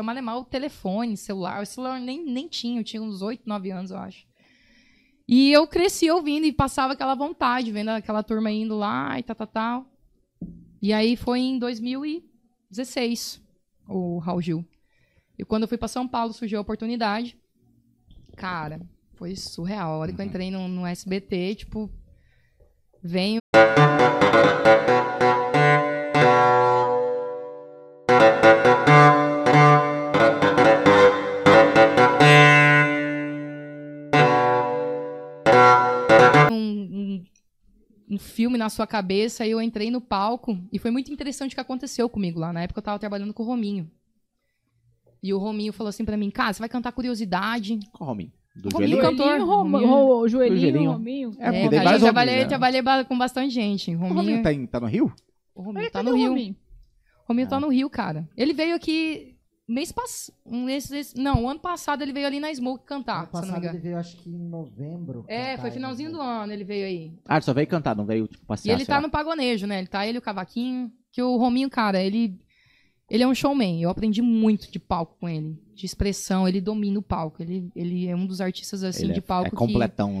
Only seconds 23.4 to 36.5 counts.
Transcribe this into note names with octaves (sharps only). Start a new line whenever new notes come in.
A2
D3
B2
G2
A2
G2
A2
B2
B2
D3
D3
B2
B2
A2
A2
B2
D3
B2
D3
G2
A2
G2
B2
A2
G2
G2
A2
A2
B2
D3
D3
B2
A2
B2
A2
B2
D3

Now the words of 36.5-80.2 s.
um, um, um filme na sua cabeça e eu entrei no palco. E foi muito interessante o que aconteceu comigo lá. Na época eu tava trabalhando com o Rominho. E o Rominho falou assim pra mim, cara, você vai cantar Curiosidade, Qual Rominho? Do Rominho cantor. Joelhinho, Roma- Rominho. Ro- Joelhinho, Joelhinho. Rominho. É, porque É, tem cara, vários eu trabalhei, né? trabalhei ba- com bastante gente. O Rominho, Rominho tá, em- tá no Rio? o Rominho Mas tá no o Rio. Rominho? Rominho tá no Rio, cara. Ele veio aqui mês passado. Um não, ano passado ele veio ali na Smoke cantar, ano passado ele veio, acho que em novembro. É, cantar foi finalzinho né? do ano ele veio aí. Ah, ele só veio cantar, não veio, tipo, passear, E ele tá lá. no pagonejo, né? Ele tá ele e o cavaquinho. Que o Rominho, cara, ele. Ele é um showman. Eu aprendi muito de palco com ele. De expressão. Ele domina o palco. Ele, ele é um dos artistas, assim, Ele de é- palco É que. completão,